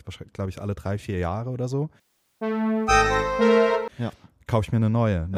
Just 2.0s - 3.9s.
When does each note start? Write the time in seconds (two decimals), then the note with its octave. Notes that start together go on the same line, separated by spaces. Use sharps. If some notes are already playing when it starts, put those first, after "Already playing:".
2.41 A3
2.88 G#1 A4 G5 D#6 E6 A#6
3.10 C5
3.39 A3 A#4 E5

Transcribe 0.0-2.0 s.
ich, glaube ich, alle drei, vier Jahre oder so.